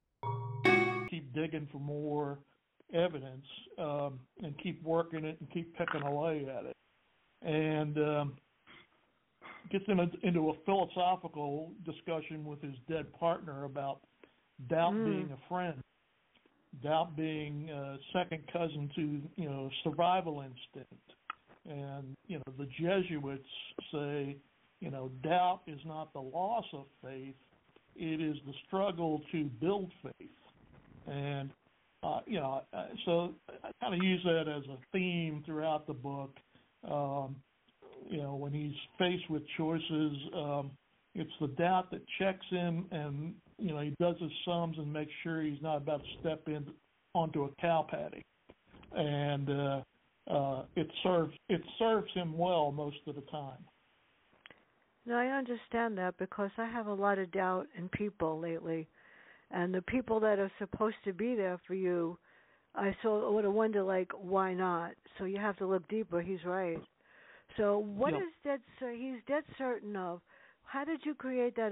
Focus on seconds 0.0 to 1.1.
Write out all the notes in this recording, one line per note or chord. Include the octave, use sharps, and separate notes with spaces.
A#2 C#3
G#3 F4 F#4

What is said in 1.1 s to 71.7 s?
keep digging for more evidence um, and keep working it and keep picking away at it, and um, gets him into a philosophical discussion with his dead partner about doubt mm. being a friend doubt being uh, second cousin to you know survival instinct, and you know the Jesuits say you know doubt is not the loss of faith, it is the struggle to build faith, and uh, you know so I kind of use that as a theme throughout the book. Um, you know when he's faced with choices. Um, it's the doubt that checks him, and you know he does his sums and makes sure he's not about to step in onto a cow patty, and uh, uh, it serves it serves him well most of the time. No, I understand that because I have a lot of doubt in people lately, and the people that are supposed to be there for you, I sort of wonder like why not. So you have to look deeper. He's right. So what yep. is dead? So he's dead certain of how did you create that